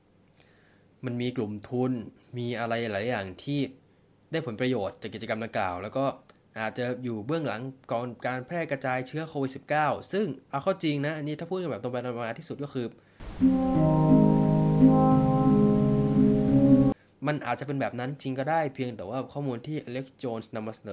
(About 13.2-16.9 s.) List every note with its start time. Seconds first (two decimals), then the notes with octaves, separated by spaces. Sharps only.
13.40 F#3 C4
13.75 D#3 D#4
14.09 G#3 C4
14.43 D#3
14.77 G#3 C4
15.12 C#3 C4
15.45 G#3 C4
15.79 C#3
16.14 G#3 C4
16.48 C3 C#4
16.71 C4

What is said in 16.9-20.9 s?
มันอาจจะเป็นแบบนั้นจริงก็ได้เพียงแต่ว่าข้อมูลที่อเล็กซ์โจนส์นำมา